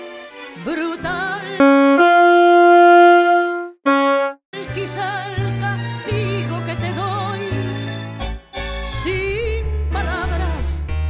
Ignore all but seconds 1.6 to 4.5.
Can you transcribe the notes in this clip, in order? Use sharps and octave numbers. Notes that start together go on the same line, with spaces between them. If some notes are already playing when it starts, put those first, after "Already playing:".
Already playing: C#4
F4
C#4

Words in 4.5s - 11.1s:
quizá el castigo que te doy. Sin palabras,